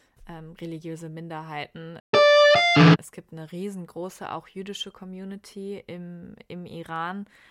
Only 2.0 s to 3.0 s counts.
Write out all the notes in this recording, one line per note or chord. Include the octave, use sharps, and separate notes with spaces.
D5
F5
D3 E3